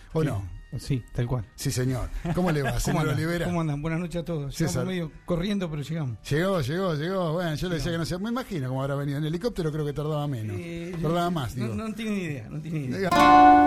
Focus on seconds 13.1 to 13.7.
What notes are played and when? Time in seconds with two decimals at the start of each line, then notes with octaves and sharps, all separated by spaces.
13.11 F4
13.15 D4
13.19 F#4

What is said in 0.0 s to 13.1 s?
¿O no? Sí, tal cual. Sí, señor. ¿Cómo le va, ¿Cómo señor andan? Olivera? ¿Cómo andan? Buenas noches a todos. César. Estamos medio corriendo, pero llegamos. Llegó, llegó, llegó. Bueno, yo le decía que no sé. Me imagino cómo habrá venido. En helicóptero creo que tardaba menos. Eh, tardaba más, no, digo. no tiene ni idea, no tiene ni idea.